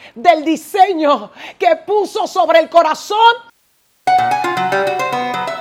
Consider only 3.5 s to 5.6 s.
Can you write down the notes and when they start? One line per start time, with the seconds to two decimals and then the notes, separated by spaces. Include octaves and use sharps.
4.07 F#5
4.18 A#2
4.31 G#5
4.44 F4
4.57 F#3
4.72 G3
4.87 F#4
4.99 C5
5.12 B3
5.34 F#3
5.47 E5